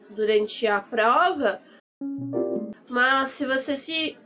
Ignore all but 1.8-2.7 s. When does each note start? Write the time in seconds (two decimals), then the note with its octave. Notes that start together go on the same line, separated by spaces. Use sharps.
2.01 C#4
2.18 B2 C#4
2.33 C4 E4 F4 G4 A#4 D5
2.56 G#3 A3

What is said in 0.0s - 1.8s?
durante a prova,